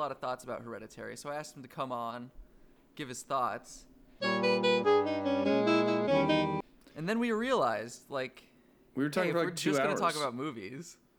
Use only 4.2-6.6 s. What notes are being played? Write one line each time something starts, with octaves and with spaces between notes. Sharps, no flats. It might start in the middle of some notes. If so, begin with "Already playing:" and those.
A#2 G3 C#5
B4
B4
G2 G3 G#4
D#4
C#4
A#2 G#3 C#4
E4
E4
E2 D#3 G3 C#4
D#4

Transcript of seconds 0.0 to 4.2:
lot of thoughts about Hereditary. So I asked him to come on, give his thoughts,